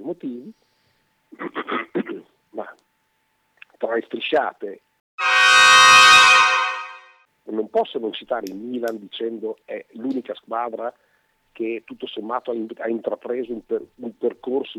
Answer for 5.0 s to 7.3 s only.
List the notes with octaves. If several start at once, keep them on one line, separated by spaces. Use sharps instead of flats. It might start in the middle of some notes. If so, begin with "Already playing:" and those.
F#4 A#4 C5 D#6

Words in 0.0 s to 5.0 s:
motivi, ma tra le strisciate